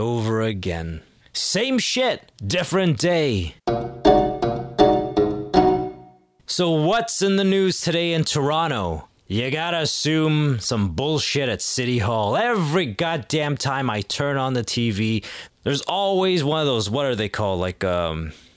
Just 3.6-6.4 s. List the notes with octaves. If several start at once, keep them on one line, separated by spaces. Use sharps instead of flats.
A#2
G#3 D#4 F#4 D5
A#2
G#3 D#4 F#4 D5
G#2
F#3 B3 D#4 F#4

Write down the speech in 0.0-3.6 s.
over again. Same shit, different day.